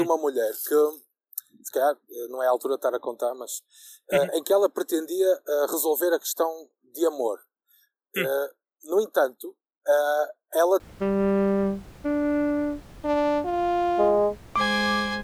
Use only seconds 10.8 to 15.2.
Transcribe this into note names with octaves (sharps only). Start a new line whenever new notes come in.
G3
D4
D4
F4
G#3
G#3 C5 G#5 D6